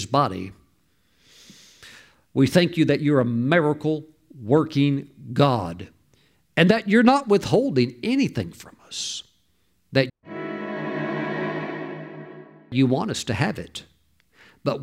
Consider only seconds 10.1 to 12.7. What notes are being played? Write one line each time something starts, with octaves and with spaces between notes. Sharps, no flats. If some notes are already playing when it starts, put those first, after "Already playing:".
D#3 G#3 A3 C#4 E4 F#4